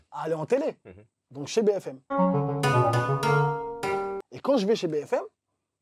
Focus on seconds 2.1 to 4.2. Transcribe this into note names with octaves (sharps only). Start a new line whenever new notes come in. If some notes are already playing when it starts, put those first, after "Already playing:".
Already playing: C#4
F#3
D3
D3
C#3 B3
B2
A#2
B2 B3
C#3
D3 A#3
G3